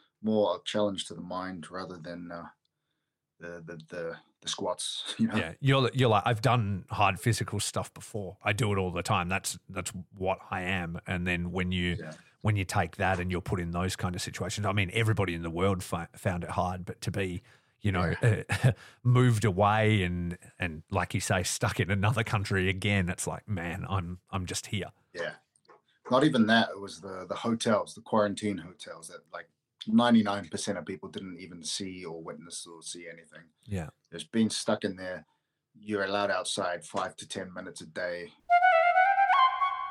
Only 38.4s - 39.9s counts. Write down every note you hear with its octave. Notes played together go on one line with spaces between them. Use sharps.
F5
F#5
E5
F5
F#5
G5
G5
F#5
C#6
C6
C#6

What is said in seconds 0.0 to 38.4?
more a challenge to the mind rather than uh, the the the, the squats. You know? Yeah, you're you're like I've done hard physical stuff before. I do it all the time. That's that's what I am. And then when you yeah. when you take that and you're put in those kind of situations, I mean, everybody in the world fi- found it hard, but to be you know yeah. uh, moved away and and like you say stuck in another country again, it's like man, I'm I'm just here. Yeah. Not even that. It was the the hotels, the quarantine hotels that like 99% of people didn't even see or witness or see anything. Yeah. There's being stuck in there. You're allowed outside five to 10 minutes a day.